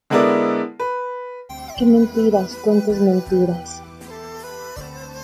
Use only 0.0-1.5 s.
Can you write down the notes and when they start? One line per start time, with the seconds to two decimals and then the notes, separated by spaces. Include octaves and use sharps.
0.10 D3 G#3 B3 E4 A#4 D5
0.80 B4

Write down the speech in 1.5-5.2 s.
¿Qué mentiras, cuántas mentiras?